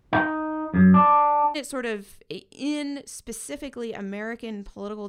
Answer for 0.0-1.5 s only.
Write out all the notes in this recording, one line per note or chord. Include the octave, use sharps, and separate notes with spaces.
D#4
F#2
D4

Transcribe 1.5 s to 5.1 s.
it sort of in specifically American political